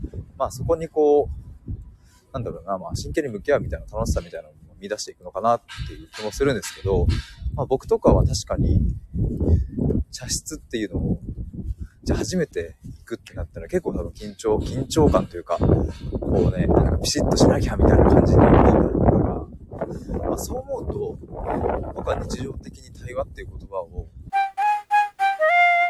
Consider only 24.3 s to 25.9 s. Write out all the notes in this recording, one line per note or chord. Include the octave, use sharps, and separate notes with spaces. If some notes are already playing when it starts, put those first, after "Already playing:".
G5
G5
G#5
G#5
G5
D#5
F5